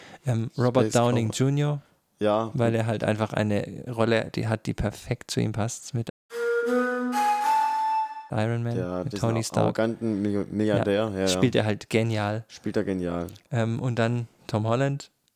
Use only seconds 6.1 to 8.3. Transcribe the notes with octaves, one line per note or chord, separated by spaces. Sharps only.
A#4
B3
G#5
A5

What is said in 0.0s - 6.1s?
Ähm, Robert Space Downing Jr., Ja, weil er halt einfach eine Rolle, die hat, die perfekt zu ihm passt mit